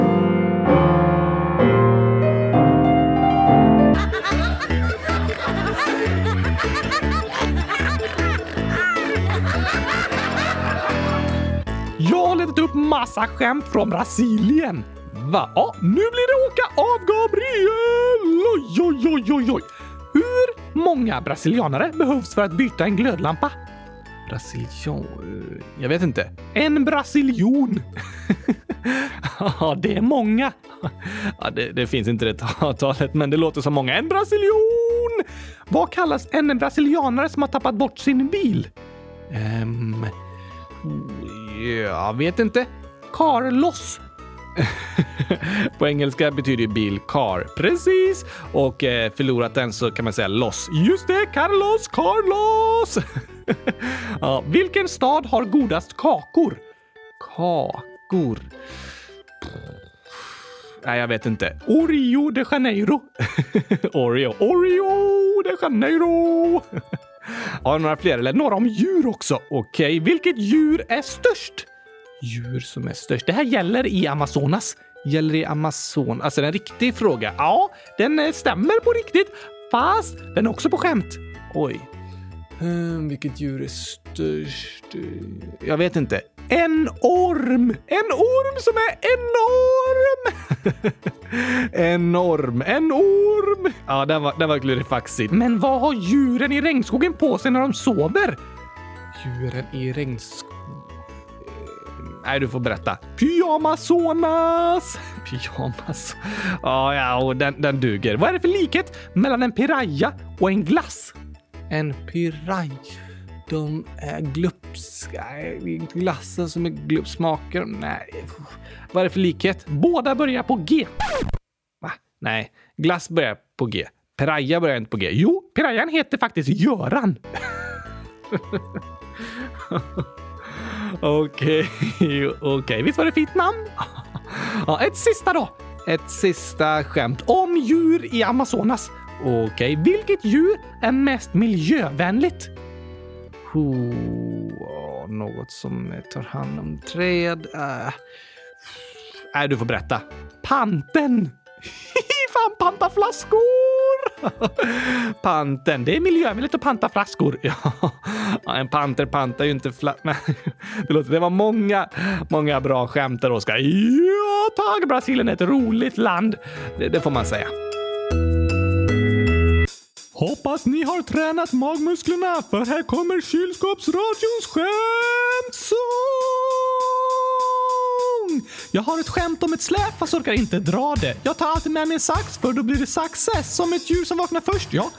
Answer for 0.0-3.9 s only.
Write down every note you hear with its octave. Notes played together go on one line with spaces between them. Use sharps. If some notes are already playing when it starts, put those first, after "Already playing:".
Already playing: G2 D3 F3 A#3 F5
D#2 D3 F3
A#2 G3 A#3 C5
D#5
D2 C3 D#3 F5
F5
G5
F5
G5
D2 C3 D#3 A3 F5
D5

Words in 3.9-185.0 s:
Jag har letat upp massa skämt från Brasilien. Va? Ja, nu blir det åka av Gabriel! Oj, oj, oj, oj, oj. Hur många brasilianare behövs för att byta en glödlampa? Brasilian... Jag vet inte. En brasiljon. Ja, det är många. Ja, det, det, finns inte det talet, men det låter som många. En brasiljon! Vad kallas en brasilianare som har tappat bort sin bil? Um, jag vet inte. Carlos. På engelska betyder bil car. Precis! Och eh, förlorat den så kan man säga loss. Just det, Carlos, Carlos! ja, vilken stad har godast kakor? Kakor. Nej, jag vet inte. Oreo de Janeiro. Oreo. Oreo de Janeiro. Har några fler? Eller några om djur också. Okej, okay. vilket djur är störst? Djur som är störst. Det här gäller i Amazonas. Gäller i Amazon. Alltså en riktig fråga. Ja, den eh, stämmer på riktigt. Fast den är också på skämt. Oj. Um, vilket djur är störst? Jag vet inte. En orm! En orm som är enorm! enorm, en orm! Ja, den var, den var klurifaxigt. Men vad har djuren i regnskogen på sig när de sover? Djuren i regnskogen? Eh, nej, du får berätta. Pyjamasonas! Pyjamas. Ja, ja, den, den duger. Vad är det för likhet mellan en piraya och en glass? En piraya. De är glupska. Glassen som är glupsmaker. Nej. Vad är det för likhet? Båda börjar på G. Va? Nej, glass börjar på G. Piraya börjar inte på G. Jo, pirayan heter faktiskt Göran. Okej, okej. Okay. Visst var det fint namn? ja, ett sista då. Ett sista skämt om djur i Amazonas. Okej, okay. vilket djur är mest miljövänligt? Oh, något som tar hand om träd. Äh, äh du får berätta. Panten! Fan, panta flaskor! Panten, det är miljövänligt att panta flaskor. Ja, en panter pantar ju inte flaskor. det, det var många, många bra skämt där, Oskar. Ja, tack! Brasilien är ett roligt land. Det, det får man säga. Hoppas ni har tränat magmusklerna för här kommer kylskåpsradions skämtsång! Jag har ett skämt om ett släp fast orkar inte dra det. Jag tar alltid med mig en sax för då blir det success. Som ett djur som vaknar först, ja.